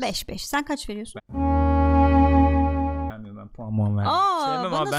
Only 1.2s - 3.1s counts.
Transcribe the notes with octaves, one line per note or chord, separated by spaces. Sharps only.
D#2 C#4